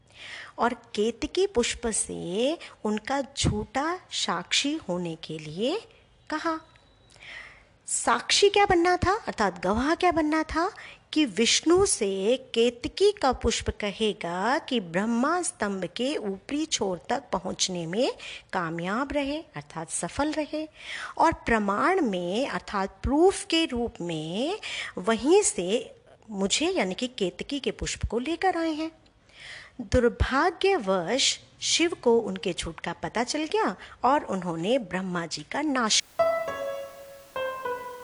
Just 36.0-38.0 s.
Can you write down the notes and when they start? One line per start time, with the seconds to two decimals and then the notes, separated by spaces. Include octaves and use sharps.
36.19 E5
36.48 C#5
37.36 C5
37.65 B4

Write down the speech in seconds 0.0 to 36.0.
और केतकी पुष्प से उनका झूठा साक्षी होने के लिए कहा। साक्षी क्या बनना था? अर्थात गवाह क्या बनना था? कि विष्णु से केतकी का पुष्प कहेगा कि ब्रह्मा स्तंभ के ऊपरी छोर तक पहुँचने में कामयाब रहे, अर्थात सफल रहे। और प्रमाण में, अर्थात प्रूफ के रूप में, वहीं से मुझे यानी कि केतकी के पुष्प को लेकर आए हैं। दुर्भाग्यवश शिव को उनके झूठ का पता चल गया और उन्होंने ब्रह्मा जी का नाश